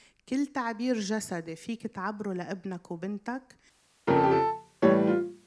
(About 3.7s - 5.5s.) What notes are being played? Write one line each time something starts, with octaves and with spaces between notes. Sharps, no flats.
F2 C#3 F3 A#4
A4
G4
A4
A2 E3 G3 C#5
F4